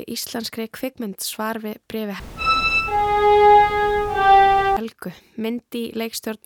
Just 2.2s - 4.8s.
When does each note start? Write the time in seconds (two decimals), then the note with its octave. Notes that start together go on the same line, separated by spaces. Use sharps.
2.41 E6
2.89 G#4
4.14 G4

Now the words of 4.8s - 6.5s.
Helgu. Myndi leikstjórn